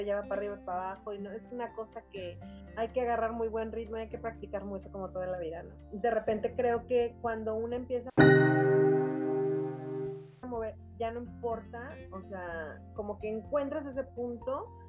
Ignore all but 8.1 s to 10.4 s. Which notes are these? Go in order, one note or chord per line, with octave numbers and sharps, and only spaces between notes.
C3 D#3 F#6 A#6